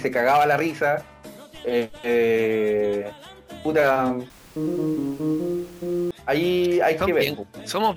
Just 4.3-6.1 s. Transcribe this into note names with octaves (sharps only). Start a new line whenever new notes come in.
D#3
F3
D#3
C#3
D#3
F3
F3